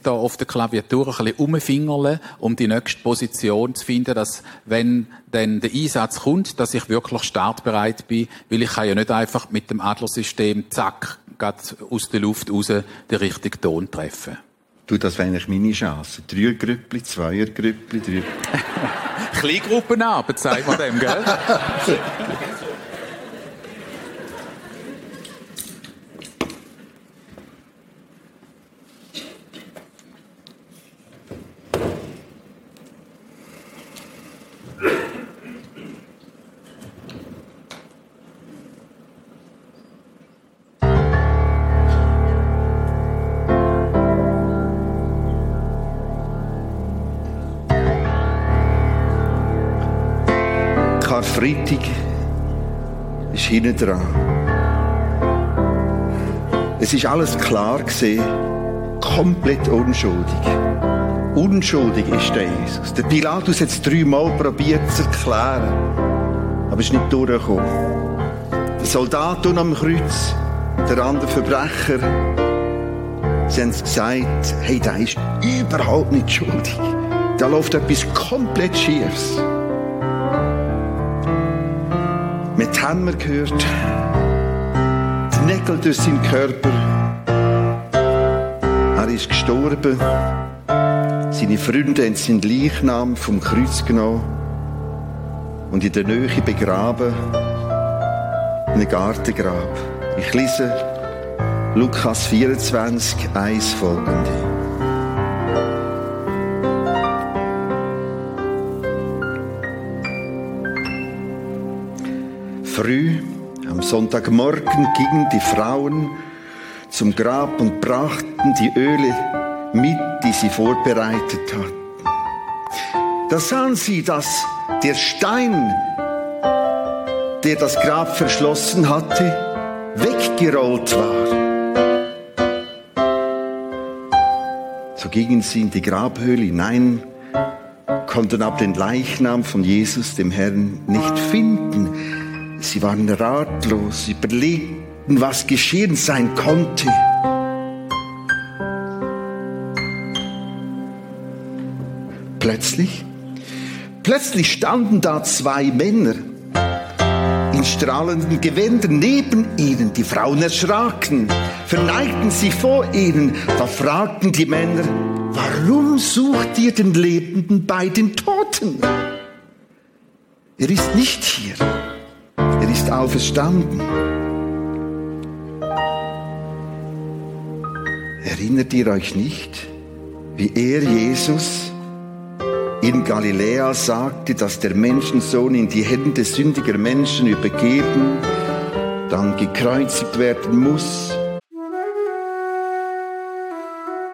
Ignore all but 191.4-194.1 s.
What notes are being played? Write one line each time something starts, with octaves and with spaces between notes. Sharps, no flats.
E4
F#4
G#4
G#4
F#4
E4
F#4